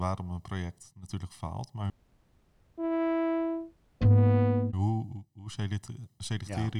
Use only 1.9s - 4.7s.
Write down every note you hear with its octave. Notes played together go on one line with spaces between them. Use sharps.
E4
G#2 A#3 B3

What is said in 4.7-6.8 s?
hoe, hoe select- selecteren